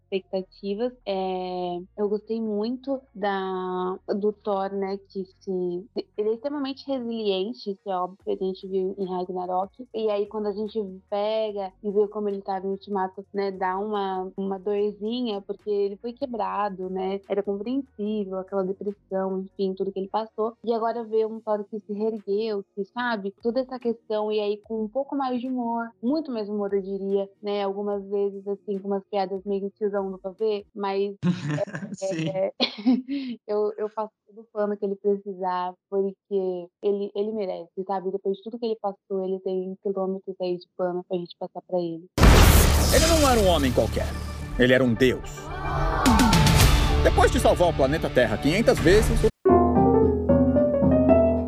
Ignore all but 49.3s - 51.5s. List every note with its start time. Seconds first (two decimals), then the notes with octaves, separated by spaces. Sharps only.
49.45 F#4
49.49 E1 F4
49.75 E2 C3 G4
49.86 A#4
49.94 A4
50.02 E1 G#4
50.29 E2 C3 C#5
50.56 E1 D5
50.74 C#5
50.82 E2 C3
50.91 D#5
51.09 E1 E5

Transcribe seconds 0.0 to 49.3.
expectativas. É, eu gostei muito da, do Thor, né? Que se. Ele é extremamente resiliente, isso é óbvio que a gente viu em Ragnarok. E aí, quando a gente pega e vê como ele tava em Ultimato, né? Dá uma, uma dorzinha, porque ele foi quebrado, né? Era compreensível, aquela depressão, enfim, tudo que ele passou. E agora ver um Thor que se reergueu, que sabe, toda essa questão, e aí com um pouco mais de humor, muito mais humor, eu diria, né? Algumas vezes, assim, com umas piadas meio tiozão do pavê, mas. é, é, é, eu, eu faço todo o pano que ele precisar, porque ele, ele merece, sabe? Depois de tudo que ele passou, ele tem quilômetros aí de pano pra gente passar pra ele. Ele não era um homem qualquer. Ele era um deus. Depois de salvar o planeta Terra 500 vezes, o